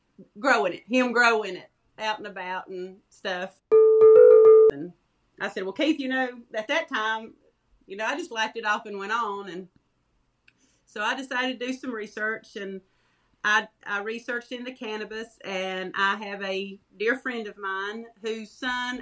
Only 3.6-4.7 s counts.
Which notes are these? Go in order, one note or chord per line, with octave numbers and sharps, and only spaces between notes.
A4
A4
B4
A4
A4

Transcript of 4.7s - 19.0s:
And I said, Well, Keith, you know, at that time, you know, I just laughed it off and went on. And so I decided to do some research and I, I researched into cannabis, and I have a dear friend of mine whose son